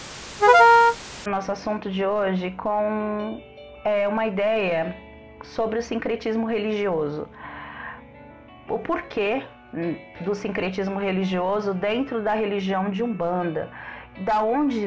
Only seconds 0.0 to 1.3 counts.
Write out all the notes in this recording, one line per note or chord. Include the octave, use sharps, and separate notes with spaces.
G#4
B4
F5
A#4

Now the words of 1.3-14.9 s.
nosso assunto de hoje com é, uma ideia sobre o sincretismo religioso. O porquê do sincretismo religioso dentro da religião de Umbanda. Da onde